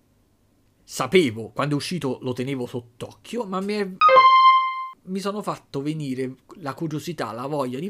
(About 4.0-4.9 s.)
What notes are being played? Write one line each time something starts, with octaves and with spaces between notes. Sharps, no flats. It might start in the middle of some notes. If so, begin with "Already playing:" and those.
D#6
C5
C6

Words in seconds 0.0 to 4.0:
sapevo, quando è uscito lo tenevo sott'occhio, ma mi, è,